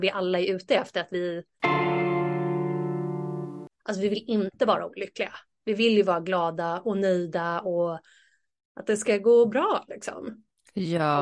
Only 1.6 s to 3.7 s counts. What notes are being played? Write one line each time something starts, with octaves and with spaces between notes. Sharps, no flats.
D3 F#3 F4 A4 F5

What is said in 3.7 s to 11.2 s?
alltså vi vill inte vara olyckliga. Vi vill ju vara glada och nöjda och att det ska gå bra liksom. Ja.